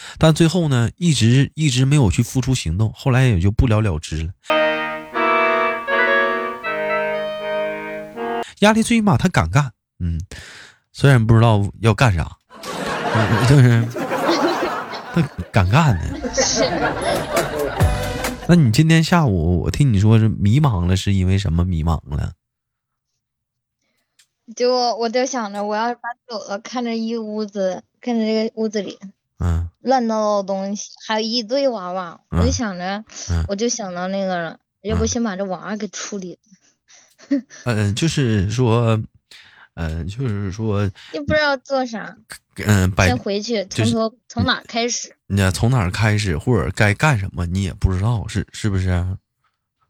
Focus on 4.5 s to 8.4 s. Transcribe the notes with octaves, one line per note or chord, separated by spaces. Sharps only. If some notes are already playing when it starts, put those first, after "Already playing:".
Already playing: D#3 A#3 D#4 D#5
B2 A#3 E4
B2 A#3 E4 C#5
B4
C#5
D#3 G#3 D#4 E5
E5
D#5
D#3 G#3 D#4
E2 B2 A#3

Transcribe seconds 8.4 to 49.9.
压力最起码他敢干，嗯，虽然不知道要干啥，就是他敢干呢。那你今天下午我听你说是迷茫了，是因为什么迷茫了？就我就想着，我要是搬走了，看着一屋子，看着这个屋子里，嗯，乱糟糟的东西，还有一堆娃娃，我就想着，我就想到那个了，要不先把这娃娃给处理了。嗯， 就是说，嗯，就是说，又不知道做啥，嗯，先回去，从头从哪开始？你从哪开始，或者该干什么，你也不知道，是是不是？